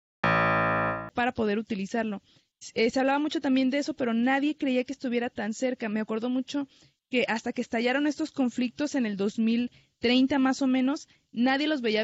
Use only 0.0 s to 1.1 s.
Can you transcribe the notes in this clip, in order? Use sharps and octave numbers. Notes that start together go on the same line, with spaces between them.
A1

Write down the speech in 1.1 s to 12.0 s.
para poder utilizarlo. Eh, se hablaba mucho también de eso, pero nadie creía que estuviera tan cerca. Me acuerdo mucho que hasta que estallaron estos conflictos en el 2030 más o menos, nadie los veía